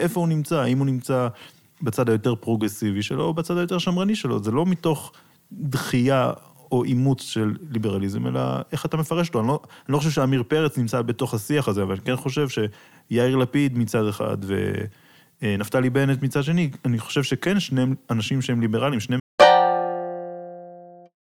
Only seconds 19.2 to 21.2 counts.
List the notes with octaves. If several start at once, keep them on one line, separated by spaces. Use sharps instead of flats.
F3 D5 F#5 G5 A#5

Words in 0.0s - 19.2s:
איפה הוא נמצא? האם הוא נמצא בצד היותר פרוגרסיבי שלו או בצד היותר שמרני שלו? זה לא מתוך דחייה או אימוץ של ליברליזם, אלא איך אתה מפרש אותו. אני לא, אני לא חושב שעמיר פרץ נמצא בתוך השיח הזה, אבל אני כן חושב שיאיר לפיד מצד אחד ונפתלי בנט מצד שני, אני חושב שכן שני אנשים שהם ליברליים, שניהם